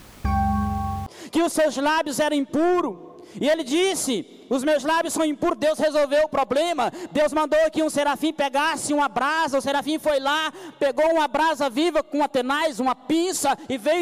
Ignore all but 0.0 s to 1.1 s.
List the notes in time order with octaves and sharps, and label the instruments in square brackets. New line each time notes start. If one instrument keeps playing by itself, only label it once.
[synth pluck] C#2 F#2 G#3 G5 C#6